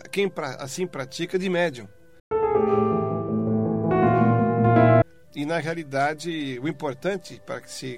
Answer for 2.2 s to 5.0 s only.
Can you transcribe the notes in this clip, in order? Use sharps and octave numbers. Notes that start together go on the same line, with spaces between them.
A4
G#4
A2 G4
A2
E3
E3
A2
A2
E3
E3
F#4
A#2 F4
A#2
A#2
A#2
F4
A#2 E4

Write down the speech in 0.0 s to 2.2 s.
quem pra, assim pratica de médium.